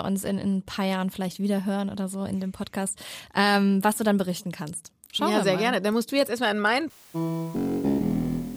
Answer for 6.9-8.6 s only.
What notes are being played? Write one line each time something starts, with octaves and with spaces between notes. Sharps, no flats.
E3
F#1
C#2
E1